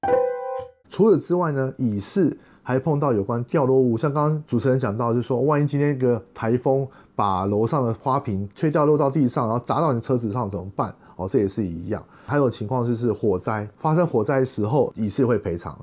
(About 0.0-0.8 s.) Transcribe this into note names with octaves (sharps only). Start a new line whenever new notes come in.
B4 C5 G5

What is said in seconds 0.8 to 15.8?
除此之外呢，乙巳还碰到有关掉落物，像刚刚主持人讲到，就是说，万一今天一个台风把楼上的花瓶吹掉落到地上，然后砸到你车子上怎么办？哦，这也是一样。还有情况就是火灾发生火灾的时候，乙式会赔偿。